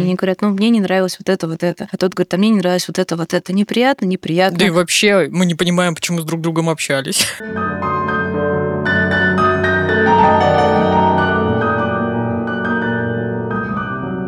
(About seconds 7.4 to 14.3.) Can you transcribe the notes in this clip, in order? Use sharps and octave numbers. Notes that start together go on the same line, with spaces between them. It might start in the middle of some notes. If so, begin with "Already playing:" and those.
Already playing: A3 F#6 A6
F#2
D#6 G6
D3
F#3 C6 D#6
A3
D#6 G6
F#2
D3
F#3
A3
F#2 F#6 A6
D3
F#6 A6
F#3
F#2 D#6 G6
F#2
G6 A#6
D#3
A3 F#6 A6
F#2 G5 A#5
A5
F#2 D#5 G5
D#3 D5 F#5
G5
A3 D5 F#5
F#2 D#5 G5
F#2 G5 A#5
D#3
D6 F#6
A3
A#2
A#2 D#6 G6
F#3 D6 F#6
A#3
A#2
A#2
F#3 D6 F#6
A#3 D#6 G6
A#2 F#6 A6
A#2
F#3
A#3
C2 D#6 G6
C2 D#6
D6 F#6
C3
F#3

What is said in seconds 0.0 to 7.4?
они говорят, ну, мне не нравилось вот это, вот это. А тот говорит, а мне не нравилось вот это, вот это. Неприятно, неприятно. Да и вообще мы не понимаем, почему с друг другом общались.